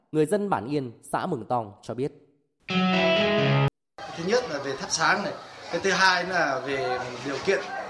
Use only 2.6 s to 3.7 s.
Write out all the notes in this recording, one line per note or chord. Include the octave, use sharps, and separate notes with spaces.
F#3
E4
G#3
C#3